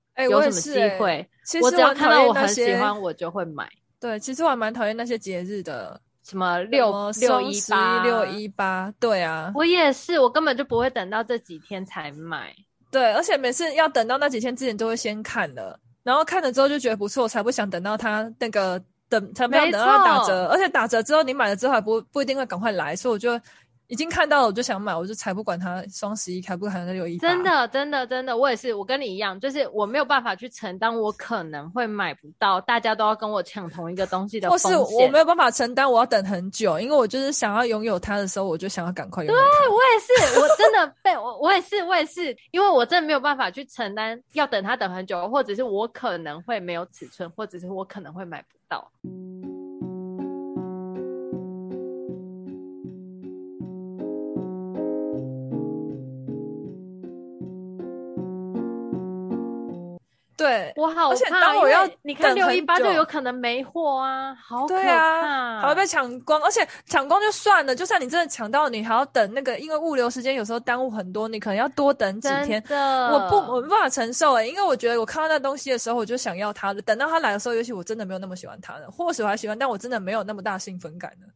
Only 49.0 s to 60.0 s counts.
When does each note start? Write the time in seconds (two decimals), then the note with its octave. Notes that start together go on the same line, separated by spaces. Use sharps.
49.04 F#3
49.43 C#4 F#4
49.81 F#3
50.18 C#4 F#4
50.56 F#3
50.95 C4 F#4
51.32 F#3
51.70 C4 F#4
52.09 F#3
52.46 C#4 F#4
52.84 F#3
53.22 C#4 F#4
53.60 F#3
53.98 C4 D#4 G#4
54.36 F#3
54.74 C4 D#4 G#4
55.13 C3
55.51 D#3 A#3 C#4 G#4
55.89 C3
56.27 D#3 A#3 C#4 G#4
56.64 F#3
57.03 C4 F4
57.41 F#3
57.79 C4 F4
58.17 F#3
58.54 A#3 C#4 F4
58.92 F#3
59.30 A#3 C#4 F4
59.68 F3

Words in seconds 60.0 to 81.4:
对，我好怕，而且当我要你看六一八就有可能没货啊，好可怕，对啊，还会被抢光，而且抢光就算了，就算你真的抢到，你还要等那个，因为物流时间有时候耽误很多，你可能要多等几天。我不，我没办法承受诶、欸，因为我觉得我看到那东西的时候，我就想要它的，等到它来的时候，也许我真的没有那么喜欢它了，或许我还喜欢，但我真的没有那么大兴奋感了。